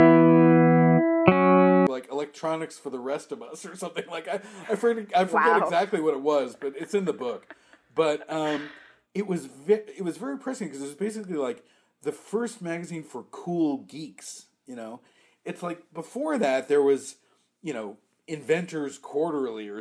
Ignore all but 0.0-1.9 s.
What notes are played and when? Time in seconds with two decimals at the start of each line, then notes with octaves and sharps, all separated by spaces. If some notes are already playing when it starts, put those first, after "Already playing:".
Already playing: E3 B3 E4
1.28 F#3 C#4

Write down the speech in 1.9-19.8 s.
like "Electronics for the rest of us" or something like I I forget, I forget Wow. exactly what it was, but it's in the book. But um, it was ve- it was very pressing because it was basically like the first magazine for cool geeks. You know, it's like before that there was you know Inventors Quarterly or